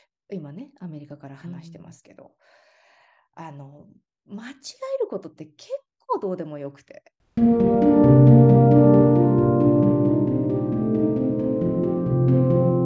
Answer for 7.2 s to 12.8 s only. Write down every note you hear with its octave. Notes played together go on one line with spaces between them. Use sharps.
A#3
G3
D4
C3
A#3
G3
D4
G3
F4
A#2
D4
G3
D#4
C4
G4
A3
D#4
C4
C4
F3
G4
C3
C4
F3